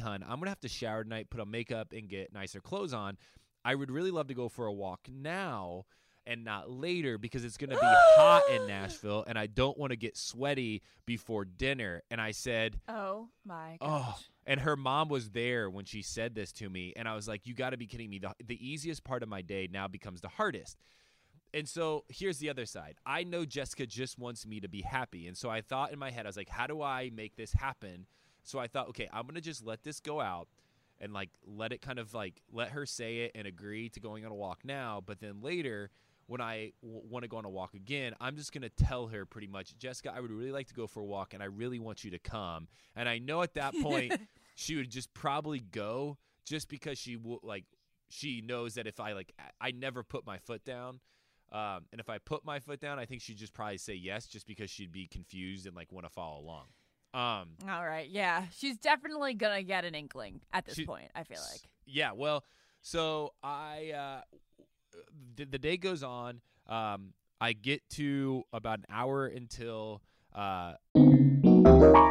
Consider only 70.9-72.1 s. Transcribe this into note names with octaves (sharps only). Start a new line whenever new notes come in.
D3 B3 C4 D#4
C#3
F#3 A#3 B3 D#4 F#4
D2 E3 C4 G4 E5
D#4 F4 A#4 C#5 D#5
G#5 A#5 B5 C#6 D6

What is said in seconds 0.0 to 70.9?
hun, I'm gonna have to shower tonight, put on makeup, and get nicer clothes on. I would really love to go for a walk now." And not later because it's going to be hot in Nashville and I don't want to get sweaty before dinner. And I said, Oh my Oh, and her mom was there when she said this to me, and I was like, "You got to be kidding me!" The the easiest part of my day now becomes the hardest. And so here's the other side. I know Jessica just wants me to be happy, and so I thought in my head, I was like, "How do I make this happen?" So I thought, okay, I'm gonna just let this go out and like let it kind of like let her say it and agree to going on a walk now, but then later. When I w- want to go on a walk again, I'm just going to tell her pretty much, Jessica, I would really like to go for a walk and I really want you to come. And I know at that point, she would just probably go just because she will like she knows that if I like I- never put my foot down. Um, and if I put my foot down, I think she'd just probably say yes, just because she'd be confused and like want to follow along. Um, All right. Yeah, she's definitely gonna get an inkling at this She- point. I feel like. yeah, well, so I uh, the, the day goes on. Um, I get to about an hour until uh,